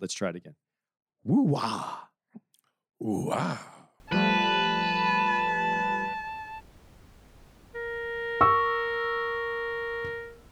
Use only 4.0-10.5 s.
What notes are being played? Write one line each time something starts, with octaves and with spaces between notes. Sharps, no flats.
F3 G3 A3 B4 A5
A#4
C#6 E6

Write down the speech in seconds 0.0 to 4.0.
Let's try it again. Woo wah. Ah, Woo wah.